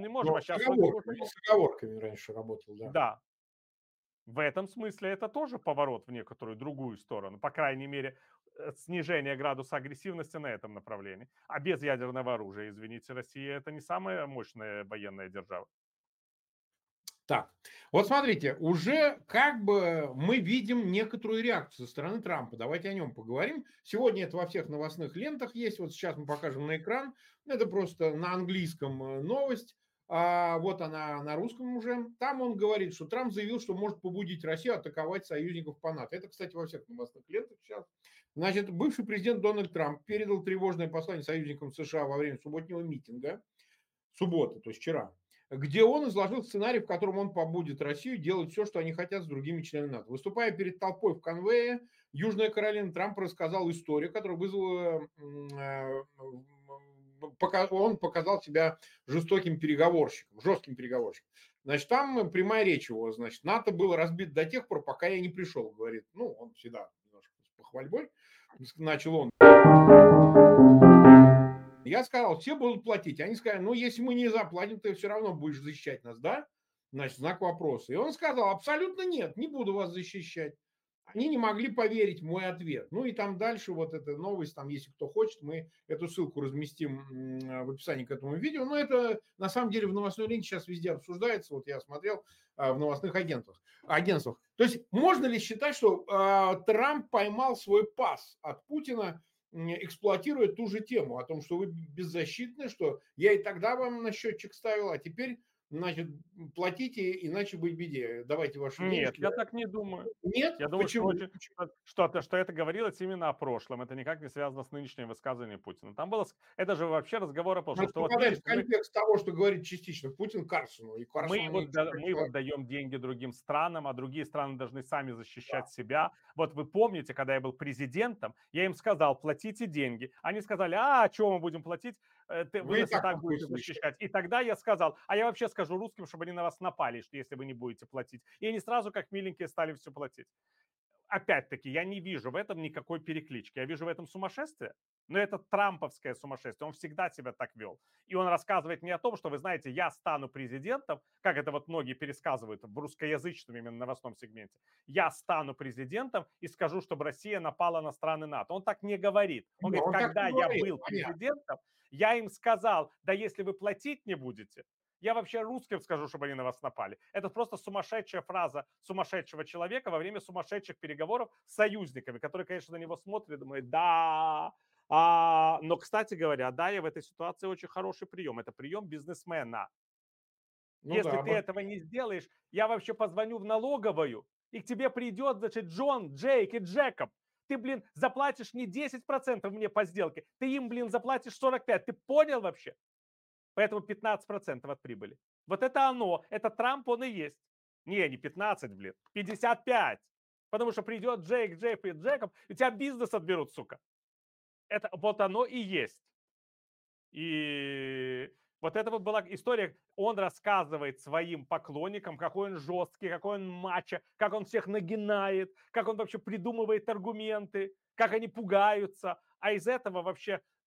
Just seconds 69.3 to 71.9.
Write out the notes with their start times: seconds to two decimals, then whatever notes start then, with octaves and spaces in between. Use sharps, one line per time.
69.41 D4 G4 A#4
69.64 D#3
69.87 G#3 D4 G#4
70.11 D#3
70.34 G#3 D4 G#4
70.58 C3
70.81 F3 C4 D#4 G4
71.04 C3